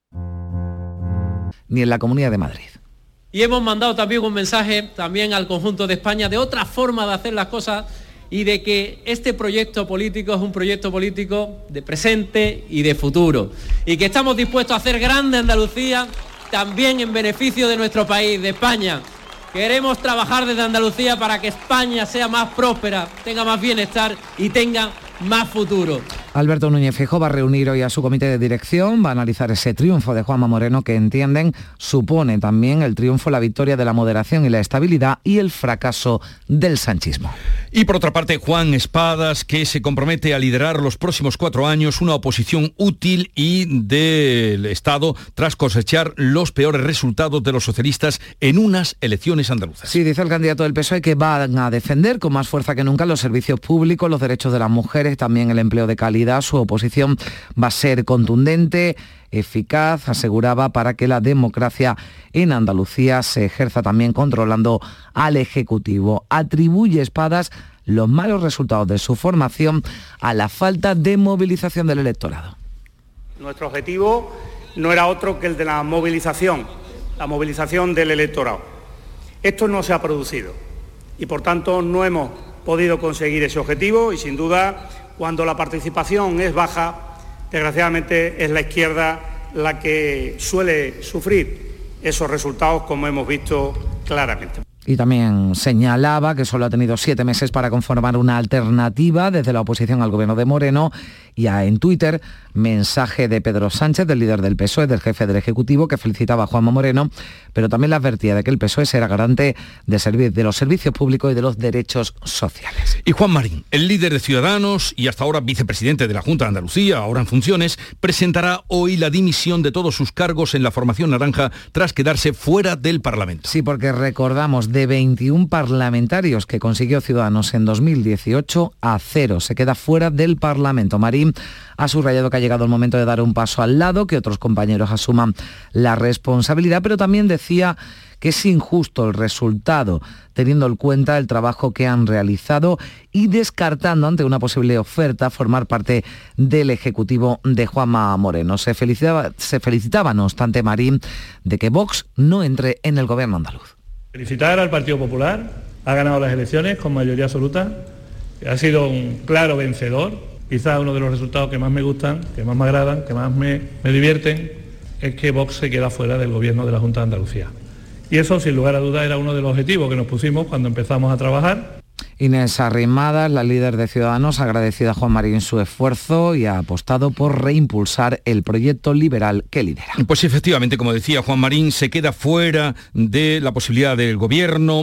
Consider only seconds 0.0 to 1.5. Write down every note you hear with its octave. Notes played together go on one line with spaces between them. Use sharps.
F2
F2
F2 G#2